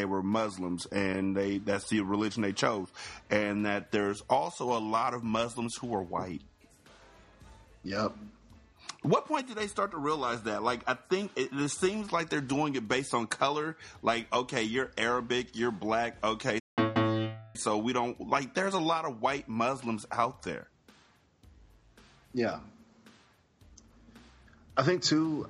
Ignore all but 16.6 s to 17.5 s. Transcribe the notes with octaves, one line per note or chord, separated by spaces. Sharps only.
A2
A2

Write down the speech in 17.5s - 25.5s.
so we don't like. There's a lot of white Muslims out there. Yeah. I think too,